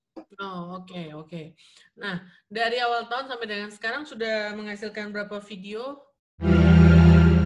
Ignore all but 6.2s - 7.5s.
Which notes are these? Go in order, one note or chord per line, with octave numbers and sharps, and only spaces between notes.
E2 E3 F3 G3 F6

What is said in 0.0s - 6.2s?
Oh, oke, okay, oke. Okay. Nah, dari awal tahun sampai dengan sekarang sudah menghasilkan berapa video,